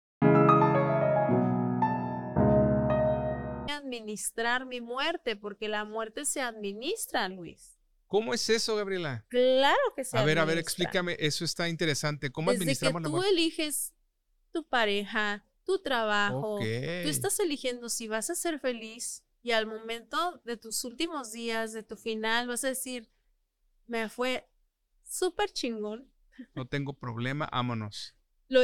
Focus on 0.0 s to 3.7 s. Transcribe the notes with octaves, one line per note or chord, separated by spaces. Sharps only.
C#3 E3 G#3
E6
D#6
A5
C#5
E5
D#5
G#5
B2 F#3 B3
A5
C#2 B2 G#3 D#4
D#5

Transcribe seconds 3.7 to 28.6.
a administrar mi muerte? Porque la muerte se administra, Luis. ¿Cómo es eso, Gabriela? Claro que se A ver, a ver, explícame, eso está interesante. ¿Cómo Desde administramos que tú eliges tu pareja, tu trabajo, tú estás eligiendo si vas a ser feliz y al momento de tus últimos días, de tu final, vas a decir, me fue súper chingón. No tengo problema, vámonos lo